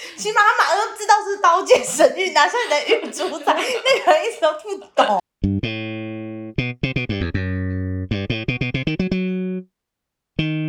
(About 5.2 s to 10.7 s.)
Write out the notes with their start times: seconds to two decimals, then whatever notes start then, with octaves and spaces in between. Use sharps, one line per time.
5.44 G2
5.63 A2
6.58 B2
6.83 C3
6.96 B2
7.09 G2
7.21 E2
7.34 F#2
8.11 G2
8.30 A2
8.48 B2
8.61 B2
8.74 C3
8.87 D#3
8.99 F#3
9.11 F#3
10.39 D#3